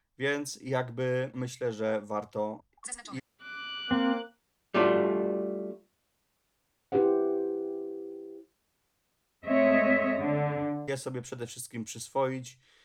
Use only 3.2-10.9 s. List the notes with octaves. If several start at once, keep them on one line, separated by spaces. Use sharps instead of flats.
D6 F#6
A#3 C4
G3 A3 D4 F4 F#4
E4 G4 B4 C5 F#5
G#3 A3 C4 C#5 D#5 E5
D3